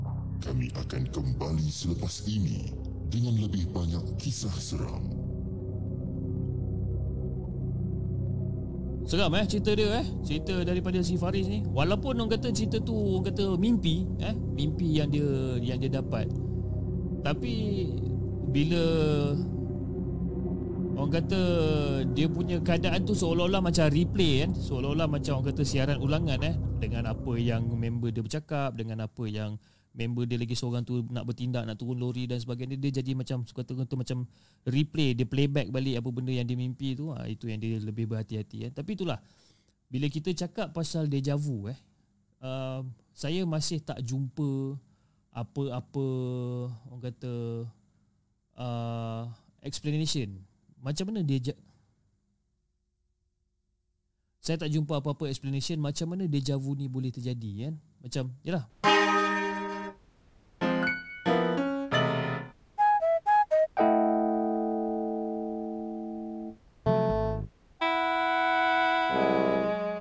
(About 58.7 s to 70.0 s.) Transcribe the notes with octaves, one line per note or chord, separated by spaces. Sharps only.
G3 D#4
F3 G#3 C4
F#6 C#7
F3 A#3 B3 E4
C#4
E1 C3 A3 D#5 A6 F#7
G#5
E5
G#5
D#5
A3 E4 A4 D#5 F#5 G5
C3 F3 F#3 A3
G#1
E4 F#5
C2 F#3 G#3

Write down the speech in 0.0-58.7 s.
Kami akan kembali selepas ini dengan lebih banyak kisah seram. Seram eh cerita dia eh. Cerita daripada si Faris ni. Walaupun orang kata cerita tu Orang kata mimpi eh Mimpi yang dia Yang dia dapat. Tapi Bila Orang kata dia punya keadaan tu seolah-olah macam replay kan. Seolah-olah macam orang kata siaran ulangan eh Dengan apa yang member dia bercakap Dengan apa yang member dia lagi seorang tu nak bertindak Nak turun lori dan sebagainya Dia jadi macam kata kata macam replay Dia playback balik apa benda yang dia mimpi tu. Ha, Itu yang dia lebih berhati-hati eh. Tapi itulah Bila kita cakap pasal deja vu eh uh, Saya masih tak jumpa Apa-apa Orang kata uh, Explanation. Macam mana dia saya tak jumpa apa-apa explanation macam mana deja vu ni boleh terjadi kan macam yalah